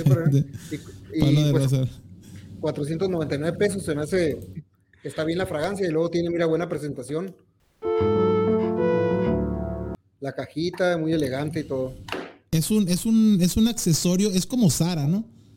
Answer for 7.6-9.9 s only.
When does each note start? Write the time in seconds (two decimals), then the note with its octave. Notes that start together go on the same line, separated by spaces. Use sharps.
7.84 F4 A4
8.00 G#2
8.15 F#3
8.32 F#3
8.47 A3
8.63 F4
8.78 F3 B4
8.94 A2
9.11 F#3
9.26 D2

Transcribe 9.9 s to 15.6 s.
La cajita, muy elegante y todo es un, es un, es un accesorio, es como Sara, ¿no?